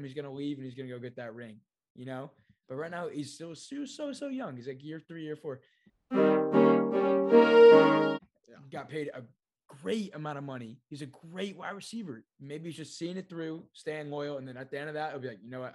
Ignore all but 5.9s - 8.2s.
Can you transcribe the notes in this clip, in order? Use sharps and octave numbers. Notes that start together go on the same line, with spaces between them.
D#3 G3 C4
D#3 G3 A#3 C#4
G3 C#4
D#3 A#3 C#4 A#4
D#3 G#3 C#4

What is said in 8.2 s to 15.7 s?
Yeah. Got paid a great amount of money. He's a great wide receiver. Maybe he's just seeing it through, staying loyal. And then at the end of that, he'll be like, you know what?